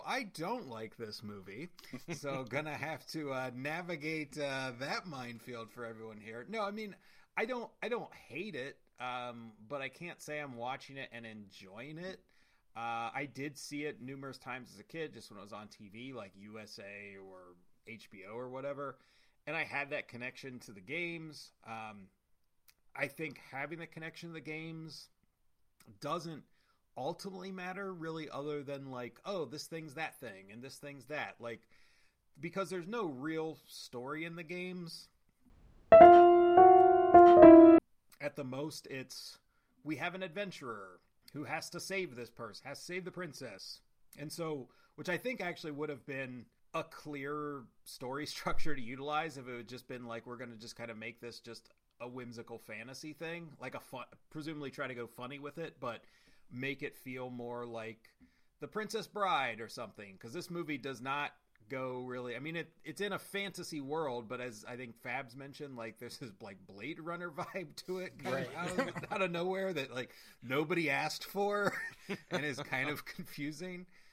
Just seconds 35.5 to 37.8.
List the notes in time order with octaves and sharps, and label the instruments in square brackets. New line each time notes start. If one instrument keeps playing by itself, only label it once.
[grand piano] E5
F4 F5
F#4 F#5
F4 F5
D#5
E4 E5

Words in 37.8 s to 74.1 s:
At the most it's we have an adventurer who has to save this person has to save the princess and so which i think actually would have been a clear story structure to utilize if it had just been like we're going to just kind of make this just a whimsical fantasy thing like a fun presumably try to go funny with it but make it feel more like the princess bride or something because this movie does not go really i mean it it's in a fantasy world but as i think fabs mentioned like there's this like blade runner vibe to it of out, of, out of nowhere that like nobody asked for and is kind of confusing